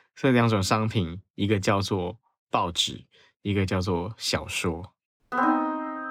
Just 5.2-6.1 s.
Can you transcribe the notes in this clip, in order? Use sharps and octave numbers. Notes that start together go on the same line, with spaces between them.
B3
C4
D#4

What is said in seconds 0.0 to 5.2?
这两种商品，一个叫做报纸，一个叫做小说。